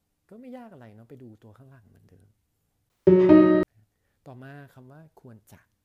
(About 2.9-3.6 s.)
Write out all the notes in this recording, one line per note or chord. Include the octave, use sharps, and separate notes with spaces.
F#3
D#4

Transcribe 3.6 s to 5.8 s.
ต่อมาคำว่าควรจะ